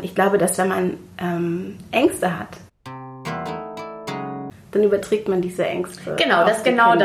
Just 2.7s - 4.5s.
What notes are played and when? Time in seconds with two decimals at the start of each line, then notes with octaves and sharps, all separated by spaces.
2.86 C3
3.25 E2 G3 A#3 F4 E5 F#5
3.45 A3 D#4 E4
3.77 E4 D5
4.07 C#3 F#3 G#3 D#4 D#5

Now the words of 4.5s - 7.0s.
dann überträgt man diese Ängste. Genau, das genau, Kinder.